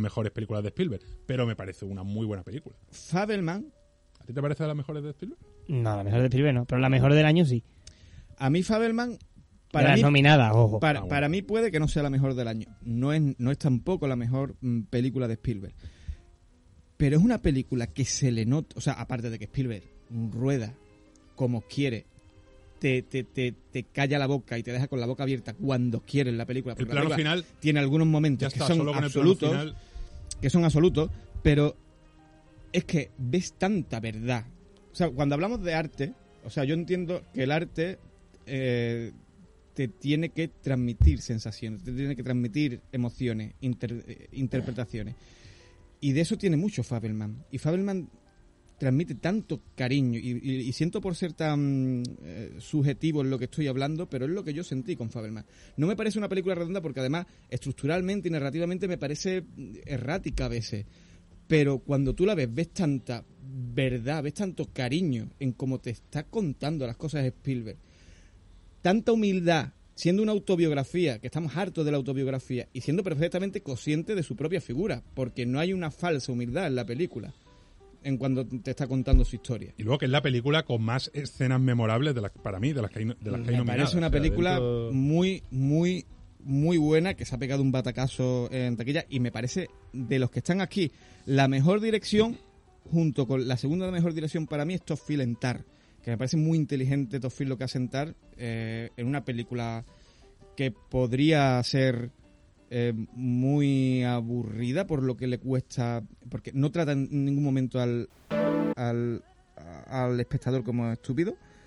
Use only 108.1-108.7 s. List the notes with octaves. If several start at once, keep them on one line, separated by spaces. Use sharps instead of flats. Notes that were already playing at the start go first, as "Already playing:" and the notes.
E3 A3 D4 D5
B4
A4